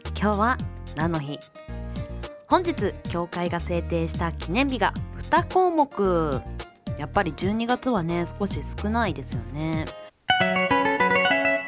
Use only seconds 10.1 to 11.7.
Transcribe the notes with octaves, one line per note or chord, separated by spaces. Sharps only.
F#5
F#3 E5
C#5
C#4 B4
A4
F#3 B4
B4
C#5
F#5
C#4 E5
E5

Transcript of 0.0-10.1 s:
今日は何の日？本日協会が制定した記念日が 2項目。やっぱり12月はね少し少ないですよね。